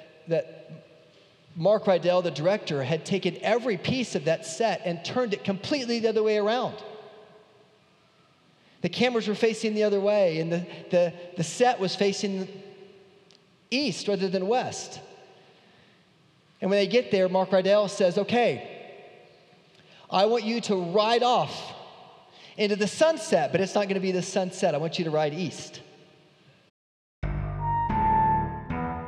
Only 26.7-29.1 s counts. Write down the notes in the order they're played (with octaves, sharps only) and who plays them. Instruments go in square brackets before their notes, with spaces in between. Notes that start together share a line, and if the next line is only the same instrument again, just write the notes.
[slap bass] G1
[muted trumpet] A#5
[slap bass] D1 G#3 [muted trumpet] A5
[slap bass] E2 [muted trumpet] B3